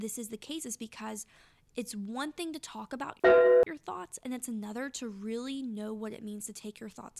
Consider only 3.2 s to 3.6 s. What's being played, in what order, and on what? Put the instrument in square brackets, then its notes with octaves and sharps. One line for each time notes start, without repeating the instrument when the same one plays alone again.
[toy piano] F#4 B4 E5